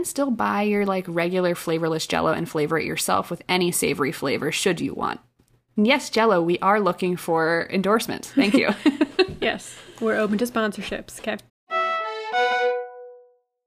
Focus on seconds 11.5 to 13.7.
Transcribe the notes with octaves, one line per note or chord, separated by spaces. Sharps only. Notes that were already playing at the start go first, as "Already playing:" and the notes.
F#4 E5
A4
B4 F#5